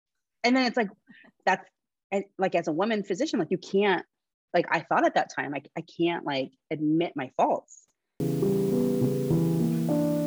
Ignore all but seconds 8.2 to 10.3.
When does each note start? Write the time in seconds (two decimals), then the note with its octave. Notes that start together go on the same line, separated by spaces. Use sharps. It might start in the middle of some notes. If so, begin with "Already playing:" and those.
Already playing: C#3 E3 G3 B3
8.42 G3
8.71 B3
9.01 C#3
9.30 E3
9.60 A#3
9.89 D4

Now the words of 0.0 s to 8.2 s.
and then it's like, that's and like as a woman physician, like you can't like I thought at that time, like I can't like admit my faults